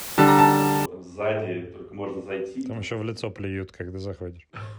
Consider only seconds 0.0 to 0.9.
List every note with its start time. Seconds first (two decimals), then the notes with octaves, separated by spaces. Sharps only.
0.18 D3 G3 A5
0.28 A#5
0.39 A5